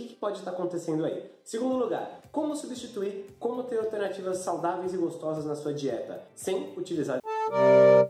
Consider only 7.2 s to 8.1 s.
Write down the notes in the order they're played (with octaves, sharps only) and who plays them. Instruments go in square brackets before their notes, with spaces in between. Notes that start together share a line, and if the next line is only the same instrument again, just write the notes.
[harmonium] A4 A5
C3 G3 A#4 D5